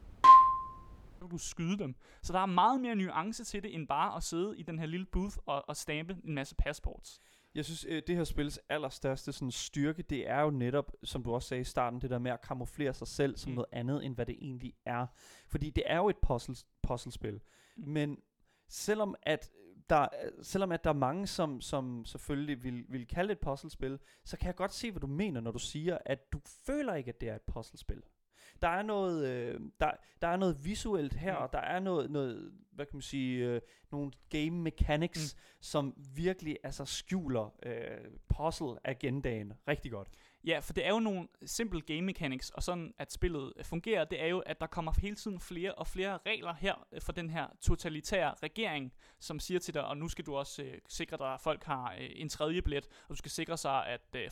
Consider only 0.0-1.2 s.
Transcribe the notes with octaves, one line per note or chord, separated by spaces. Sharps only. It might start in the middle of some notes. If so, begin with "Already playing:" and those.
C6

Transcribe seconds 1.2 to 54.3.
kan du skyde dem. Så der er meget mere nuance til det, end bare at sidde i den her lille booth og, og stampe en masse passports. Jeg synes, øh, det her spils allerstørste sådan, styrke, det er jo netop, som du også sagde i starten, det der med at kamuflere sig selv som mm. noget andet, end hvad det egentlig er. Fordi det er jo et puzzle, puzzlespil. Mm. Men selvom at der, selvom at der er mange, som, som selvfølgelig vil, vil kalde det et puzzlespil, så kan jeg godt se, hvad du mener, når du siger, at du føler ikke, at det er et puzzlespil. Der er noget, øh, der, der er noget visuelt her, mm. og der er noget, noget hvad kan man sige, øh, nogle game mechanics, mm. som virkelig altså skjuler øh, puzzle-agendaen rigtig godt. Ja, for det er jo nogle simple game mechanics, og sådan at spillet øh, fungerer, det er jo, at der kommer hele tiden flere og flere regler her øh, for den her totalitære regering, som siger til dig, og nu skal du også øh, sikre dig, at folk har øh, en tredje billet, og du skal sikre sig, at øh,